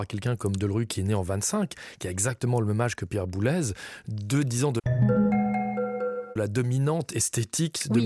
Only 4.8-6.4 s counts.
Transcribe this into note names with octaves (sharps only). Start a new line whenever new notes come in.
B2 D#5
G#3
B4
G#3
F#5
F#5
B4
B4